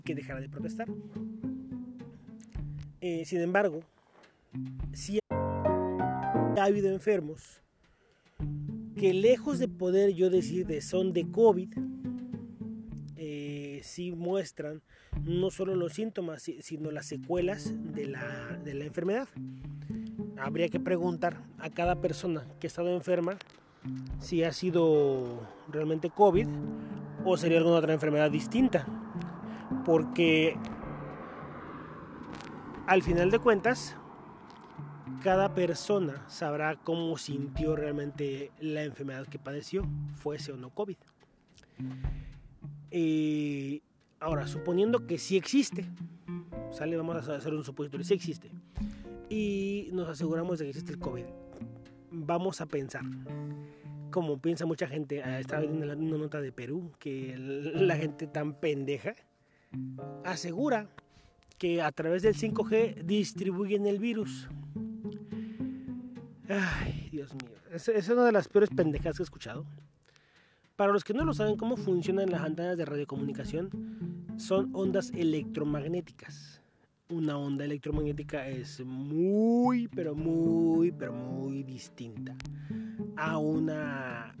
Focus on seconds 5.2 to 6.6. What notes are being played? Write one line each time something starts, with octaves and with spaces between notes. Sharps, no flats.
F#1 C5
F#2 F#3 D#5
C2 F#5
G5
A#2 A3 C4 D#4